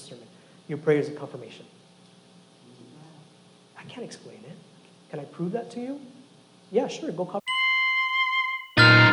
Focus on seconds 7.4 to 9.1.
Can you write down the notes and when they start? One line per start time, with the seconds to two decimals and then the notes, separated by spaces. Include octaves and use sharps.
7.48 C6 F#7
8.78 F#2 A#2 D#4 C5 F6 A6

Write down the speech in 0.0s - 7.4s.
sermon. Your prayers of confirmation. I can't explain it. Can I prove that to you? Yeah, sure. Go call